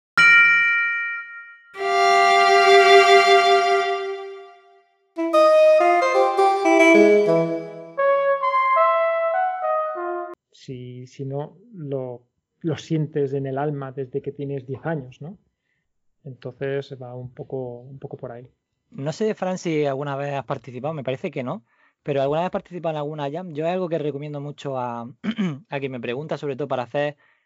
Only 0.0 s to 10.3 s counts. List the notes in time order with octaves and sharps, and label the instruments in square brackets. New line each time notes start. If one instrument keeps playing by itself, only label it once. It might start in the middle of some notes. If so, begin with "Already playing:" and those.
[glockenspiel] F6 A#6 D7 F#7
[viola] G4 F5
[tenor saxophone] E4
D#5
F4
C5
G4
G4
E4
E4
G#3
E3
[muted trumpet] C#5
C6
E5
F#5
D#5
F4